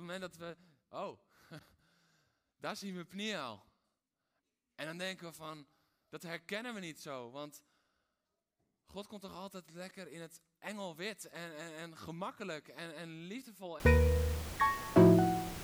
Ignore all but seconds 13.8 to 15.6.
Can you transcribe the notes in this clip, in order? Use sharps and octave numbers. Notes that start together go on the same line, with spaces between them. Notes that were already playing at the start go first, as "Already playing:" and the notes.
D#2 A#4 B4 A#6 D7 D#7
A5 C#6 G#6 A#6
A2 F3 D#4 E4 F#4 E5
F#5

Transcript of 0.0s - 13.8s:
moment dat we, oh, daar zien we Pniel. En dan denken we van, dat herkennen we niet zo, want God komt toch altijd lekker in het engelwit en, en, en gemakkelijk en, en liefdevol